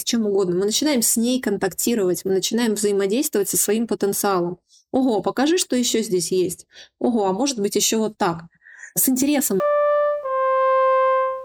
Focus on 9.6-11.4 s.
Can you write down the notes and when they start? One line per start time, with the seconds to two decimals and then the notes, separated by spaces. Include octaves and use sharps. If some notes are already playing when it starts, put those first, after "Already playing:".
Already playing: D5
10.25 C5